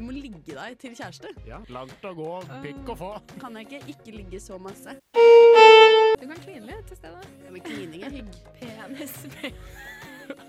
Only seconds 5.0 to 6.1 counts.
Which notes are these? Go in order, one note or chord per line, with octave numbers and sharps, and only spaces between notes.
A#4
A4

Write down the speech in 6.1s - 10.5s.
Du kan kline litt til stedet. Ja, men klining er hygg. Penis.